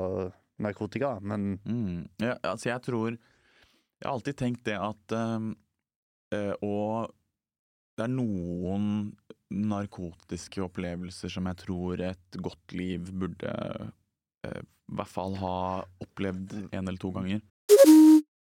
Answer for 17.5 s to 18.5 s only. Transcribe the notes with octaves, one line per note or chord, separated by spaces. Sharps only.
G#4
C#5
D#4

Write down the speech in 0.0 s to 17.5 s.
narkotika, men mm. ja, Altså, jeg tror Jeg har alltid tenkt det at øh, Og det er noen narkotiske opplevelser som jeg tror et godt liv burde eh, i hvert fall ha opplevd en eller to ganger.